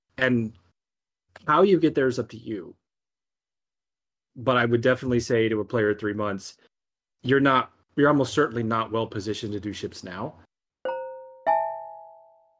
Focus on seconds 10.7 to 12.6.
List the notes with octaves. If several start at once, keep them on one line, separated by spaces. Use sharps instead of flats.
C5 A#5
E5 G#5 A5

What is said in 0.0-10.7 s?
And how you get there is up to you but I would definitely say to a player three months, you're not, you're almost certainly not well positioned to do ships now.